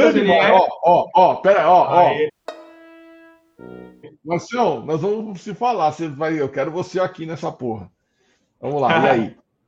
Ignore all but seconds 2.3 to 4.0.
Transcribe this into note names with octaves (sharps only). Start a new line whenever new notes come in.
E4 D#5
B1 B3 A#4